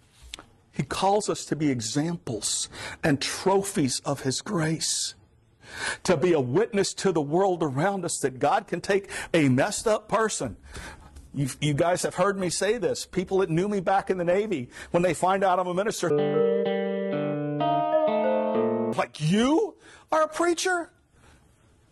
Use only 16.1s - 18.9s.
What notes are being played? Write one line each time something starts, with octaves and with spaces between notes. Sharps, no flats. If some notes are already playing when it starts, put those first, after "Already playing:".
Already playing: D3 A4
G3
A#4
G3
D3
D#4 F5
D#5
A3
C5
A#2 A4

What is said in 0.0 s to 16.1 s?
He calls us to be examples and trophies of his grace. To be a witness to the world around us that God can take a messed up person. You, you, guys have heard me say this. People that knew me back in the Navy, when they find out I'm a minister,